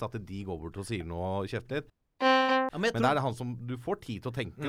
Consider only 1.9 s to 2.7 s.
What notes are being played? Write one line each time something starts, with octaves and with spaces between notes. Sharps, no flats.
C4